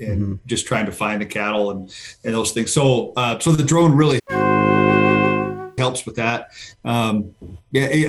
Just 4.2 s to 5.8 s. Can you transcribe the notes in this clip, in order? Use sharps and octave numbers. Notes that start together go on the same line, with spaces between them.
G#1 F#4 C5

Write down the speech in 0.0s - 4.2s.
and mm-hmm. just trying to find the cattle and, and those things. So uh, so the drone really